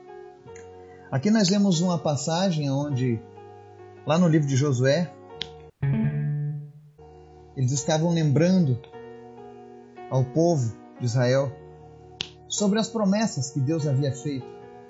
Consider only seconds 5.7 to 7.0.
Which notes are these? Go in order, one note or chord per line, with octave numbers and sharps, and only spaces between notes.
C#3
A3
D3